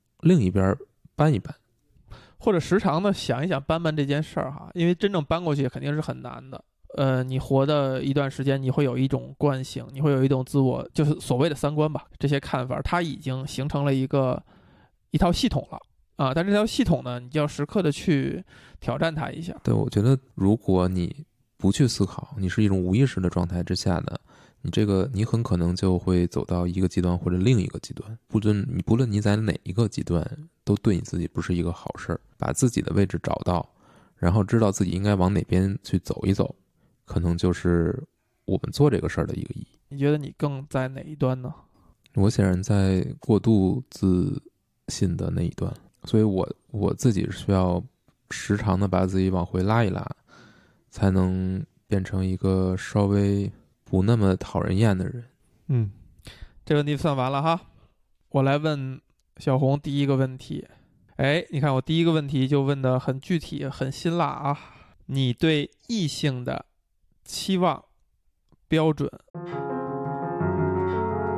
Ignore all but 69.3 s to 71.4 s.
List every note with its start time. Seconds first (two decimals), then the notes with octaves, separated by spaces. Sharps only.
69.34 F3
69.52 C#3
69.70 C4
69.87 C#3
70.05 C#3
70.22 F3
70.40 F#2
70.58 F#2
70.75 F#3
70.93 A3
71.11 C#3